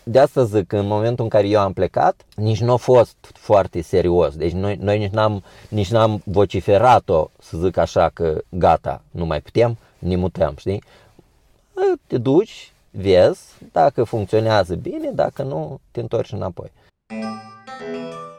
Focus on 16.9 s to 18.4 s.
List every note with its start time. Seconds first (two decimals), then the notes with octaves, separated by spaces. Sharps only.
17.10 A2
17.22 G4
17.67 C4
17.80 E2
17.94 E3
18.12 D5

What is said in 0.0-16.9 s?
De asta zic că în momentul în care eu am plecat, nici nu a fost foarte serios. Deci noi, noi nici, n-am, nici n-am vociferat-o, să zic așa, că gata, nu mai putem, ne mutăm, știi? Te duci, vezi, dacă funcționează bine, dacă nu, te întorci înapoi.